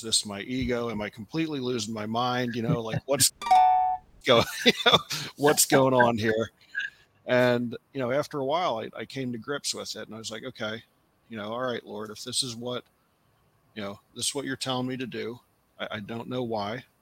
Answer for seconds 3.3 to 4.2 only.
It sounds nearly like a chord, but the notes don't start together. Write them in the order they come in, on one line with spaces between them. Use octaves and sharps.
D6 A#5 F#5 A5